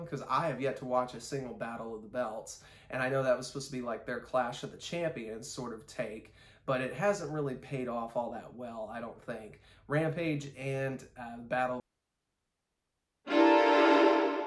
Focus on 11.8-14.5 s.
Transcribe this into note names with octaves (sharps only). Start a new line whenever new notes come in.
D4 E4 F4 G4 A4 A#4